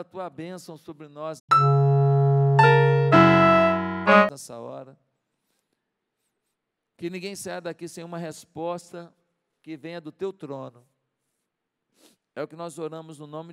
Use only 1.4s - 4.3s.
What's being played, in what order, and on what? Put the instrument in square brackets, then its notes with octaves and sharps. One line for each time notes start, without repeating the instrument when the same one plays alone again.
[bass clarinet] C#3 [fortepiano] E6
[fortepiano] A#4 A5
[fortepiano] F#2 E4 [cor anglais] E5
[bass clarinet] G3 [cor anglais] G#3 [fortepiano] C#5 D#5